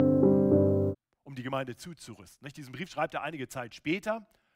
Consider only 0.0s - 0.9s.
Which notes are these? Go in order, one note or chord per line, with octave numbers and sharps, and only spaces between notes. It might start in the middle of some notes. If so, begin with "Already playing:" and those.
Already playing: G2 D3 G3 C4
G3
G2